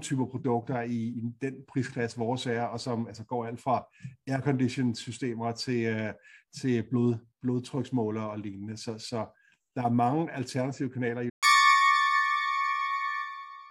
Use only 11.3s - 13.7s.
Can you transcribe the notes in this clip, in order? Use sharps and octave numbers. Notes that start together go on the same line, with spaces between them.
C#6 D6 A6 A#6 C#7